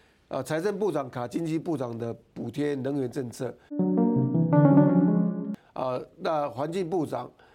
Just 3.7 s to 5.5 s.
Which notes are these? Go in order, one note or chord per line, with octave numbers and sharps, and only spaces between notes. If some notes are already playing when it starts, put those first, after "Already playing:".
Already playing: D4
F#3
A#3
C3
E3
D3 D4
C#4
F#3
D4
F3 C#4
G#3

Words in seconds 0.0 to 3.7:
啊，财政部长卡经济部长的补贴能源政策